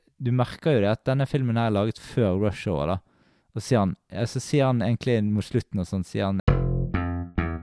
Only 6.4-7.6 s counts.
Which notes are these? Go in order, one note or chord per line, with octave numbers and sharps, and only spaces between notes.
F1
F2
E2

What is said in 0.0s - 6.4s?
du merker jo det at denne filmen er laget før rush over. da. Og så sier han, ja, så sier han egentlig mot slutten og sånn, sier han